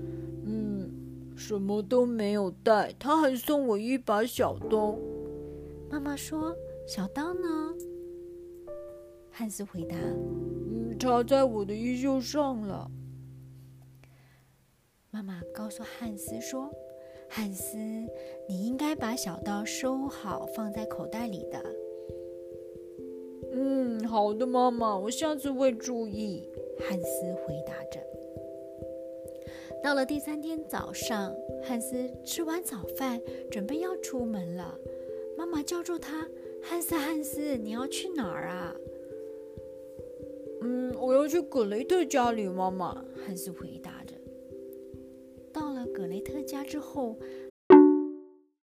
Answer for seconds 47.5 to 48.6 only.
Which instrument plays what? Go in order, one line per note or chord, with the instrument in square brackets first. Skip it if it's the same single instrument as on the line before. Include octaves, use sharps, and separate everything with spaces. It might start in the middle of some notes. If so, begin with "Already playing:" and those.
[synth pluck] D4 F#4